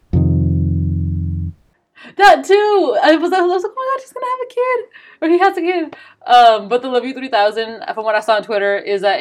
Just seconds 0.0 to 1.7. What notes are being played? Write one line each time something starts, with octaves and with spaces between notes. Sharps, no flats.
F2 C3 D#3